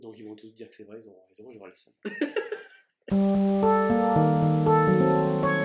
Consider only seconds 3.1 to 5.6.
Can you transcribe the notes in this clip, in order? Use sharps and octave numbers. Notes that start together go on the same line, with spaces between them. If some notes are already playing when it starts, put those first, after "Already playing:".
G3
G3
A4
A#3
D#3
D#3
A4
F#3
C4
C#5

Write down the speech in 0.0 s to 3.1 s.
Donc ils vont tous dire que c'est vrai, ils ont raison, moi j'aurai le son.